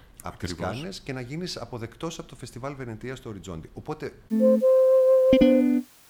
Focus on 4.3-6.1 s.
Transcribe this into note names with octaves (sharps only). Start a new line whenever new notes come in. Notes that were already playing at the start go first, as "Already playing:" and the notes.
Already playing: A3 C4
C5
C5
C4
B3 D4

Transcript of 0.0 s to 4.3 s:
από τις Κάνες και να γίνεις αποδεκτός από το φεστιβάλ Βενετίας στο Οριζόντι. Οπότε